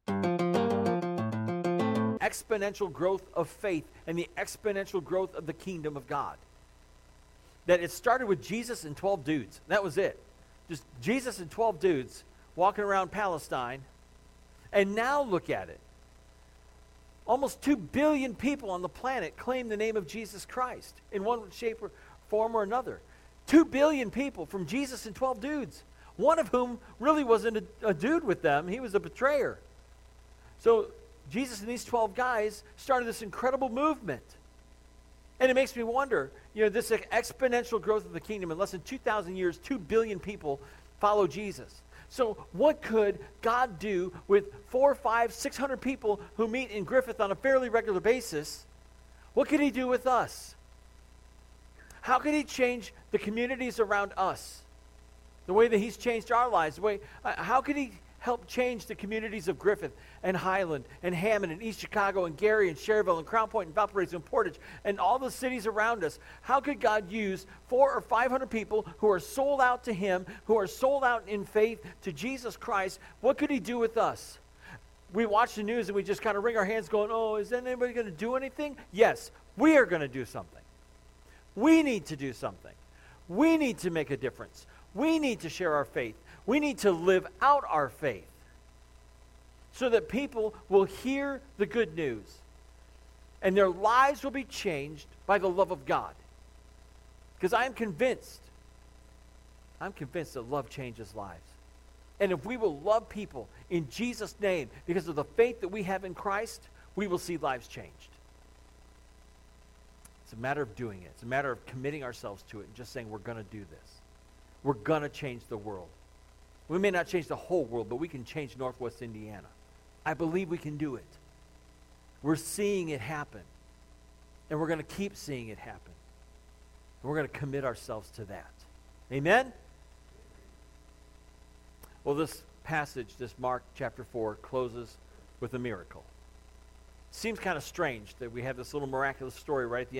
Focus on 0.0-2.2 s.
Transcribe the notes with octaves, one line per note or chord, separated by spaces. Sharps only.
G2
F3
F3
G2 A#3
G2
F3
F3
A2
A2
F3
F3
A2 A3 C4
A2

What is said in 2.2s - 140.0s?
exponential growth of faith and the exponential growth of the kingdom of God. That it started with Jesus and 12 dudes. That was it. Just Jesus and 12 dudes walking around Palestine. And now look at it. Almost 2 billion people on the planet claim the name of Jesus Christ in one shape or form or another. 2 billion people from Jesus and 12 dudes one of whom really wasn't a, a dude with them, he was a betrayer. So Jesus and these 12 guys started this incredible movement. And it makes me wonder, you know, this exponential growth of the kingdom in less than 2,000 years, 2 billion people follow Jesus. So, what could God do with four, five, six hundred people who meet in Griffith on a fairly regular basis? What could He do with us? How could He change the communities around us? The way that he's changed our lives, the way, uh, how could he help change the communities of Griffith and Highland and Hammond and East Chicago and Gary and Schererville and Crown Point and Valparaiso and Portage and all the cities around us? How could God use four or five hundred people who are sold out to him, who are sold out in faith to Jesus Christ? What could he do with us? We watch the news and we just kind of wring our hands going, oh, is anybody going to do anything? Yes, we are going to do something. We need to do something. We need to make a difference. We need to share our faith. We need to live out our faith so that people will hear the good news and their lives will be changed by the love of God. Because I am convinced, I'm convinced that love changes lives. And if we will love people in Jesus' name because of the faith that we have in Christ, we will see lives changed. It's a matter of doing it. It's a matter of committing ourselves to it and just saying, we're going to do this we're going to change the world. We may not change the whole world, but we can change Northwest Indiana. I believe we can do it. We're seeing it happen. And we're going to keep seeing it happen. And we're going to commit ourselves to that. Amen? Well, this passage, this Mark chapter 4, closes with a miracle. It Seems kind of strange that we have this little miraculous story right at the